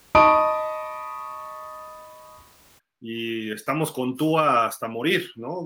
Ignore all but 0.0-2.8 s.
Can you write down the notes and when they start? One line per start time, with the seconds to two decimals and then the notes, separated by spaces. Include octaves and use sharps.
0.15 D#5 A5 B5 C#6 D#6 D7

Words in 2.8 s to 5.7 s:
y estamos con Tua hasta morir, ¿no?